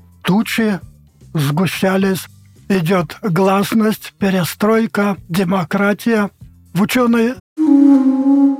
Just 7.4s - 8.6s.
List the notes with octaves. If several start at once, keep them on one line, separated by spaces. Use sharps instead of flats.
D#4
C#4
C4
C#4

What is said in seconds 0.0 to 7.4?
тучи сгущались, идет гласность, перестройка, демократия. В ученый